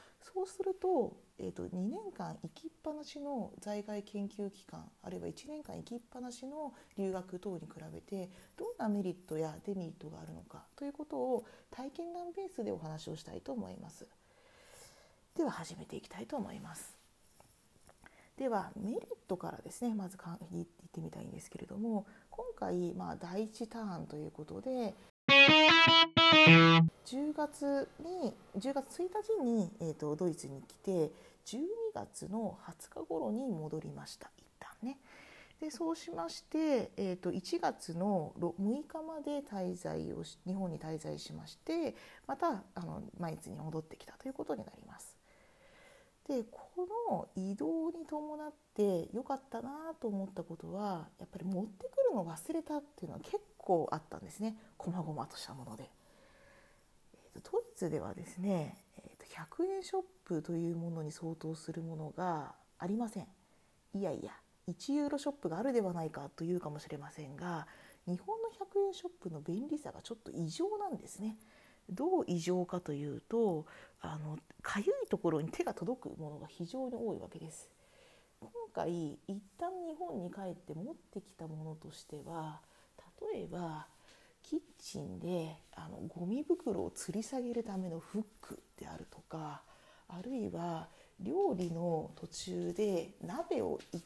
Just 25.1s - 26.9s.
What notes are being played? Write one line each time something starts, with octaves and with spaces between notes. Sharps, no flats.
C#4
D#4
E4
E4
E4
D#4
E3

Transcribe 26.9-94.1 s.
10月に10月1日に、えーと、ドイツに来て 12月の20日頃に戻りました一旦ね。でそうしまして、えーと、1月の6日まで滞在をし日本に滞在しましてまたあの毎日に戻ってきたということになります。でこの移動に伴って良かったなと思ったことはやっぱり持ってくるの忘れたっていうのは結構あったんですね細々としたもので。えーと、ドイツではですね、えーと、100円ショップというものに相当するものがありません。いやいや 1ユーロショップがあるではないかというかもしれませんが 日本の100円ショップの便利さがちょっと異常なんですね。どう異常かというとあのかゆいところに手が届くものが非常に多いわけです。今回一旦日本に帰って持ってきたものとしては例えばキッチンであのゴミ袋を吊り下げるためのフックであるとかあるいは料理の途中で鍋を